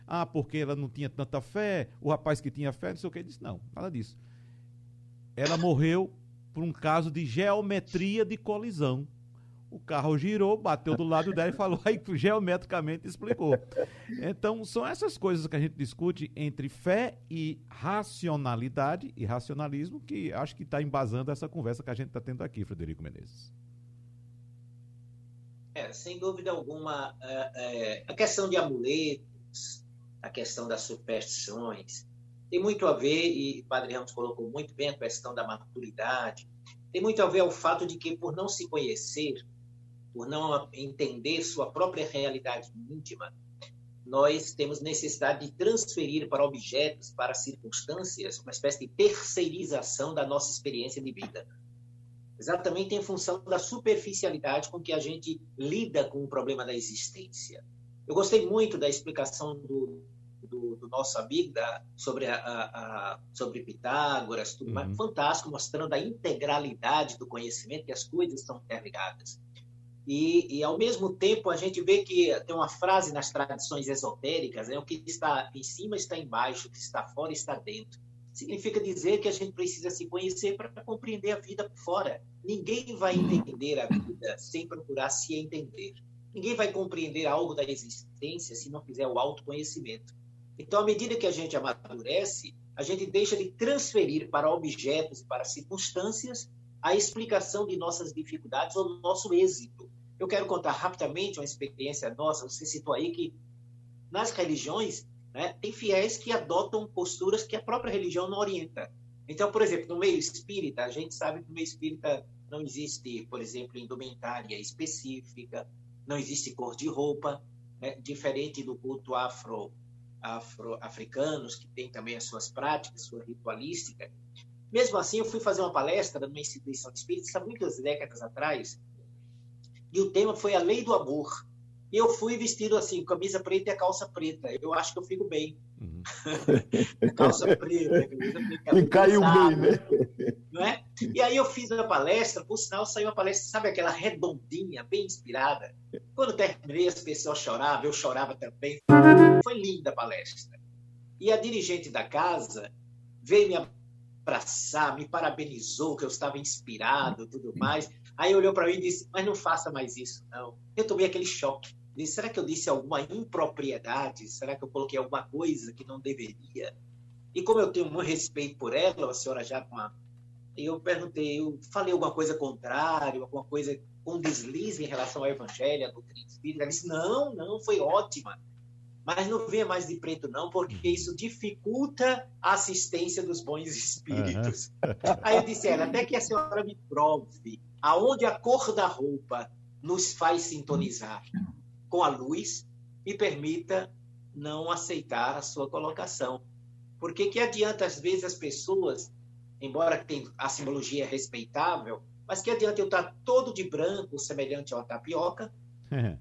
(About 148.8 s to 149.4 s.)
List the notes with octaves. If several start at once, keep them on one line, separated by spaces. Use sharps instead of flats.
C#3 D4
D#4
F#3
E4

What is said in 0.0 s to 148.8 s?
ah, porque ela não tinha tanta fé, o rapaz que tinha fé, não sei o que, disse, não, nada disso. Ela morreu por um caso de geometria de colisão. O carro girou, bateu do lado dela e falou, aí geometricamente explicou. Então, são essas coisas que a gente discute entre fé e racionalidade e racionalismo que acho que está embasando essa conversa que a gente está tendo aqui, Frederico Menezes. É, sem dúvida alguma, é, é, a questão de amuletos, a questão das superstições, tem muito a ver, e o Padre Ramos colocou muito bem a questão da maturidade, tem muito a ver ao fato de que, por não se conhecer, por não entender sua própria realidade íntima, nós temos necessidade de transferir para objetos, para circunstâncias, uma espécie de terceirização da nossa experiência de vida. Exatamente em função da superficialidade com que a gente lida com o problema da existência. Eu gostei muito da explicação do, do, do nosso amigo da, sobre, a, a, sobre Pitágoras, tudo uhum. mais, fantástico, mostrando a integralidade do conhecimento, que as coisas estão interligadas. E, e, ao mesmo tempo, a gente vê que tem uma frase nas tradições esotéricas: né, o que está em cima está embaixo, o que está fora está dentro. Significa dizer que a gente precisa se conhecer para compreender a vida por fora. Ninguém vai entender a vida sem procurar se entender. Ninguém vai compreender algo da existência se não fizer o autoconhecimento. Então, à medida que a gente amadurece, a gente deixa de transferir para objetos e para circunstâncias a explicação de nossas dificuldades ou nosso êxito. Eu quero contar rapidamente uma experiência nossa. Você citou aí que nas religiões né, tem fiéis que adotam posturas que a própria religião não orienta. Então, por exemplo, no meio espírita, a gente sabe que no meio espírita não existe, por exemplo, indumentária específica, não existe cor de roupa, né, diferente do culto afro, afro africanos que tem também as suas práticas, sua ritualística. Mesmo assim, eu fui fazer uma palestra numa instituição espírita, muitas décadas atrás, e o tema foi a lei do amor. E eu fui vestido assim, camisa preta e a calça preta. Eu acho que eu fico bem. Uhum. calça preta, camisa preta. E caiu bem, né? Não é? E aí eu fiz a palestra, por sinal saiu uma palestra, sabe aquela redondinha, bem inspirada? Quando terminei, as pessoas choravam, eu chorava também.